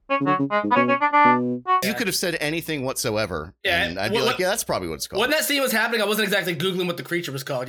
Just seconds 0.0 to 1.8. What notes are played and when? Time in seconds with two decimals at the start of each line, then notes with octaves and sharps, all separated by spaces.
0.10 C#4
0.20 C#3
0.26 D3 F#3
0.39 C#3
0.51 G#3
0.64 G#2
0.71 B3
0.75 B2 C#4
0.88 C#4
1.01 D4
1.13 D4
1.25 B2
1.67 F#4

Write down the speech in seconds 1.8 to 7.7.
You, you could have said anything whatsoever. Yeah, And I'd be like, yeah, that's probably what it's called. When that scene was happening, I wasn't exactly googling what the creature was called.